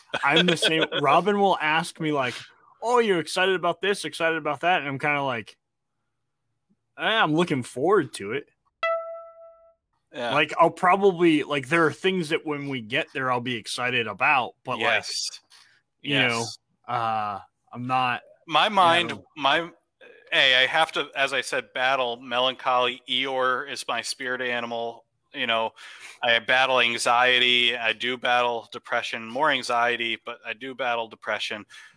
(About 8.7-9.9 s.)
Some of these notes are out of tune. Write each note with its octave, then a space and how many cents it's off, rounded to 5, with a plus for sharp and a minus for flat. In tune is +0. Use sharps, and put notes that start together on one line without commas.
E5 +10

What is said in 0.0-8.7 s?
I'm the same. Robin will ask me like, "Oh, you're excited about this? Excited about that?" And I'm kind of like, eh, "I'm looking forward to it."